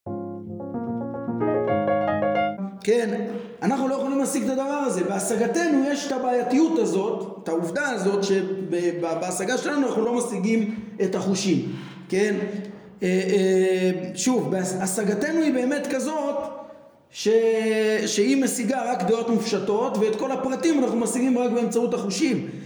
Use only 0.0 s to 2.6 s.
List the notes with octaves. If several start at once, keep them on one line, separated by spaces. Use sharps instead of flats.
G#2 F3 C#4 F4
G#2 F3
C#4
A#3
A#2 F3 A#3
C#4
C#4
A#2 F3 A#3
D#4 G#4
D#5
G#4 C#5
G#2 D#3 C#5 F5
C#5 F5
F5
G#2 D#3 D#5 G#5
C#5 F5
C#5 F5